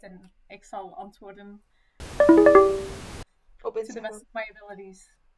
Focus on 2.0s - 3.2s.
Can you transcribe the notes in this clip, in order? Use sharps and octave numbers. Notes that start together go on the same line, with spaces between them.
D5
E4
G#4
D5
G4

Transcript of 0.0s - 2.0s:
en ik zal antwoorden